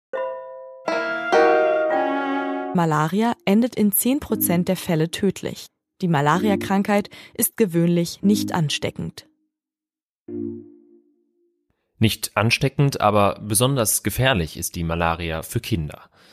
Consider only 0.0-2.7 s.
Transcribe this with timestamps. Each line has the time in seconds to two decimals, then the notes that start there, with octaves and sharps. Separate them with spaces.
0.13 C5 E5 B5
0.88 A#3 E4 F5
1.32 D#4 E4 F#4 G4 A#4 D#5 D#6
1.90 C#4 F4 D5 G5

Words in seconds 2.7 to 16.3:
Malaria endet in 10 Prozent der Fälle tödlich. Die Malariakrankheit ist gewöhnlich nicht ansteckend. Nicht ansteckend, aber besonders gefährlich ist die Malaria für Kinder.